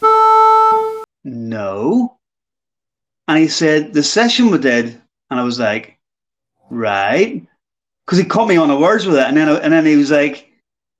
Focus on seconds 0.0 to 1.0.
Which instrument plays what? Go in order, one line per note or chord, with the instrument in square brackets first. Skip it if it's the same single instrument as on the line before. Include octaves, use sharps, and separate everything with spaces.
[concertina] A4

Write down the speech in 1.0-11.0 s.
"No." And he said, "The session we did," and I was like, "Right." because he caught me on the words with it, and then and then he was like,